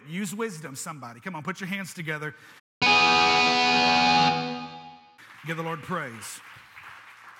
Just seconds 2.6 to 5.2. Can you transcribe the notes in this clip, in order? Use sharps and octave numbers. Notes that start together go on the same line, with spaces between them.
B3 G#4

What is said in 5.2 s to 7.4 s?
Give the Lord praise.